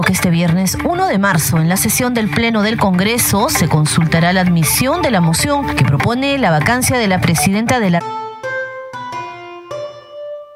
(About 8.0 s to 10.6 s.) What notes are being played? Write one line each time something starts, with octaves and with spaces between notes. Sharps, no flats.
A4
C5
B4
F4
D5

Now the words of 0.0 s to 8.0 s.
que este viernes 1 de marzo, en la sesión del Pleno del Congreso, se consultará la admisión de la moción que propone la vacancia de la presidenta de la